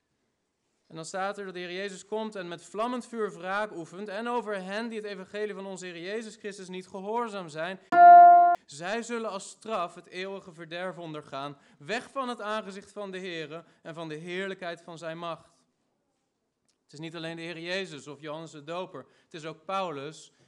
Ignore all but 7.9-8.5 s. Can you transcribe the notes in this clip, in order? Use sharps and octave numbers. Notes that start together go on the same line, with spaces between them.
F4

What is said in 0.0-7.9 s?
En dan staat er dat de Heer Jezus komt en met vlammend vuur wraak oefent. En over hen die het evangelie van onze Heer Jezus Christus niet gehoorzaam zijn.